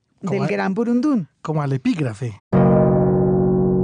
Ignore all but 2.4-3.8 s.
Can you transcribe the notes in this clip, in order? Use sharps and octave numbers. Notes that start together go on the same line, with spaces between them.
F#1 B1 A#3 D#5